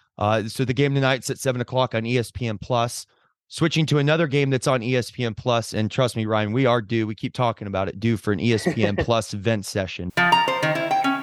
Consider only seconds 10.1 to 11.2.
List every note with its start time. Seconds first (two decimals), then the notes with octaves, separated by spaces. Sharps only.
10.17 F3
10.32 A#5
10.48 C5
10.63 D#3
10.75 E4
10.91 G5
11.04 C#4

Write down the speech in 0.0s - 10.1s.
Uh, so the game tonight's at 7 o'clock on ESPN Plus. Switching to another game that's on ESPN Plus, and trust me, Ryan, we are due. We keep talking about it, due for an ESPN Plus event session.